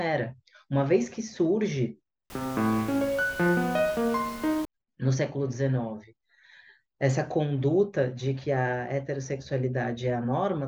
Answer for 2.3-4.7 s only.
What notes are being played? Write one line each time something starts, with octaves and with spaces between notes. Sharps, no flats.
C3
A2
C#4
C#5
F#6
F3
B3
D#5
A#3
C6
D#4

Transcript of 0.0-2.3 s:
era. Uma vez que surge